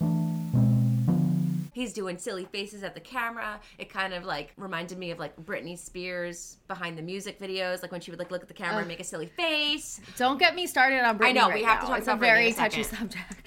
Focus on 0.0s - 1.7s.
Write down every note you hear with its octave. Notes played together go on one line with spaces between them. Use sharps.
E3 A3 D4
B2 G#3 C4
D3 F3 B3